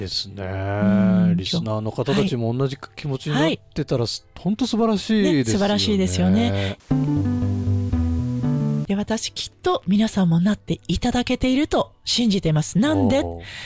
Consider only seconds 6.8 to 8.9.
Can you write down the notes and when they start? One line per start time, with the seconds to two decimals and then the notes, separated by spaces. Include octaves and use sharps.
6.91 D3 C4
7.08 D4
7.16 G2
7.25 B3
7.42 G2
7.67 G2
7.92 E2 B3
8.18 B2
8.43 D3 B3
8.60 A3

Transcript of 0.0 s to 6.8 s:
ですね。リスナーの方たちも同じ気持ちになってたら、はい、本当素晴らしいですよね、ね、素晴らしいですよね。